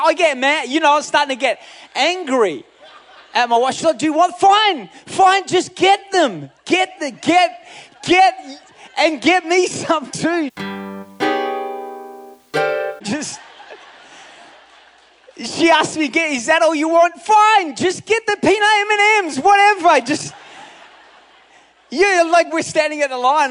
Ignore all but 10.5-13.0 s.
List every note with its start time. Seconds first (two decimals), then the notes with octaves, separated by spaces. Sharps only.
10.57 G2 G3
11.20 B3 D#4 G4 G#4 C#5
12.54 G4 A4 A#4 C5 D5 G5